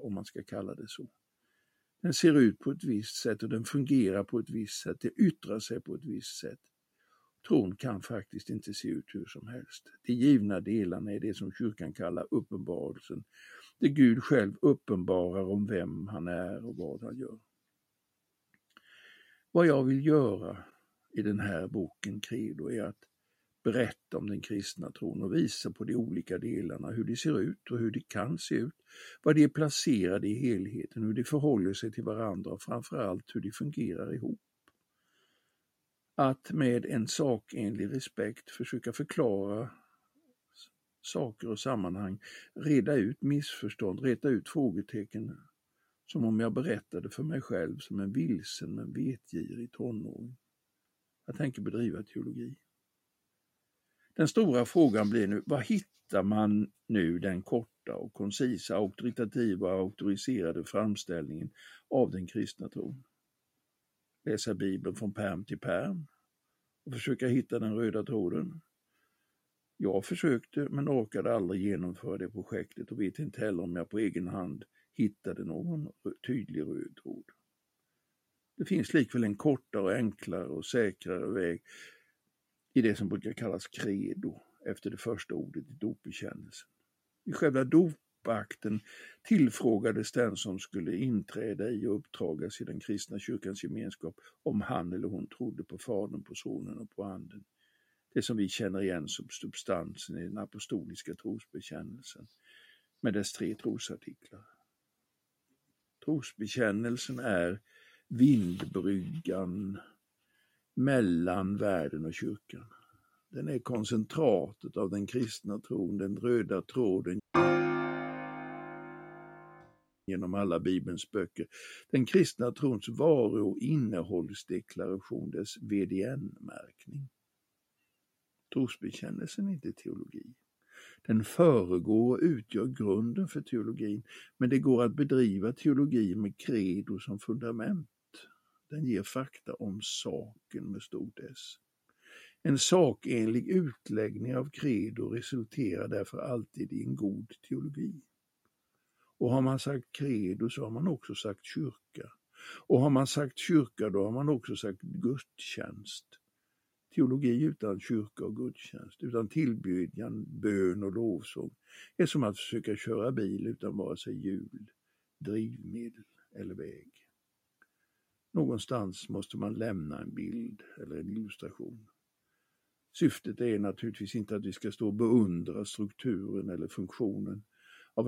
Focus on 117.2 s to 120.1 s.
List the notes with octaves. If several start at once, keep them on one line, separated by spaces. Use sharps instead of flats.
G#1 C4 F4 D6